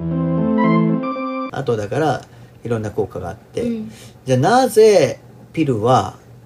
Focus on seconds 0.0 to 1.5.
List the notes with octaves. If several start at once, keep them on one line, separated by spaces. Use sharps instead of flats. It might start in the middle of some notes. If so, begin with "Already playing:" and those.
Already playing: E2
C4
A3
B5
E3 C6
C4
D6
C4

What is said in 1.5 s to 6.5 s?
あとだからいろんな効果があって、うん。じゃあなぜピルは